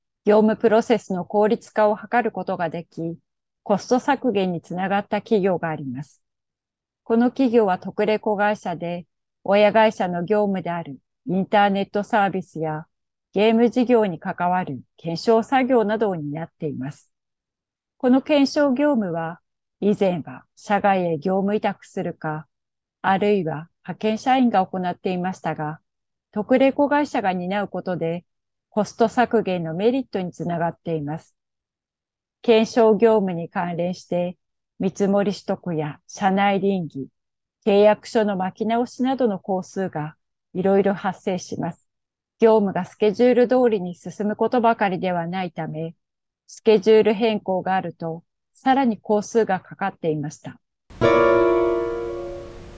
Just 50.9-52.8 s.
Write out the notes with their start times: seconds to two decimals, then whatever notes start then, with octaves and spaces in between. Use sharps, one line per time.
51.01 E4 F4 A#4 C#5 D5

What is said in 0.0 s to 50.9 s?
業務プロセスの効率化を図ることができ、コスト削減につながった企業があります。この企業は特例子会社で、親会社の業務であるインターネットサービスやゲーム事業に関わる検証作業などを担っています。この検証業務は以前は社外へ業務委託するか、あるいは派遣社員が行っていましたが、特例子会社が担うことで、コスト削減のメリットにつながっています。検証業務に関連して、見積もり取得や社内倫理、契約書の巻き直しなどの工数がいろいろ発生します。業務がスケジュール通りに進むことばかりではないため、スケジュール変更があるとさらに工数がかかっていました。